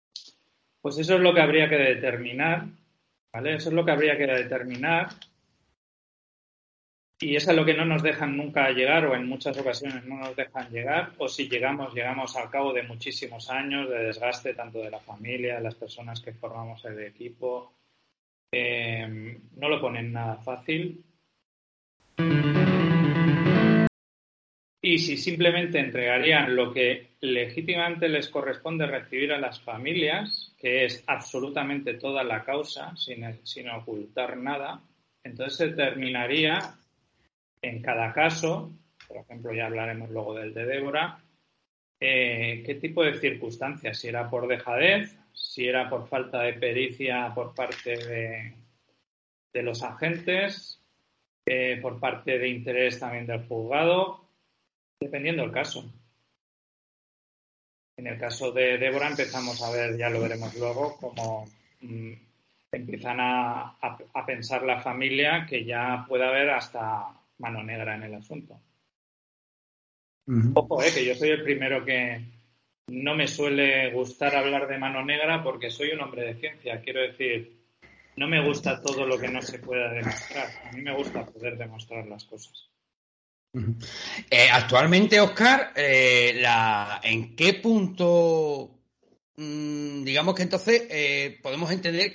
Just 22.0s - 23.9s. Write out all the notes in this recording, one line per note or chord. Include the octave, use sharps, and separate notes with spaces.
E3
D3
D3
D3 F#3
D3 F#3
E3
E3
D3
E3
D3
E3
D3 F#3
E3 A3